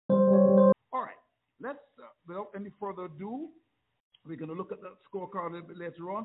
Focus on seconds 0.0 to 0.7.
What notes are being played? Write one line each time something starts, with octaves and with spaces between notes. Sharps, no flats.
G3 C5
G3
C#5
G3
C5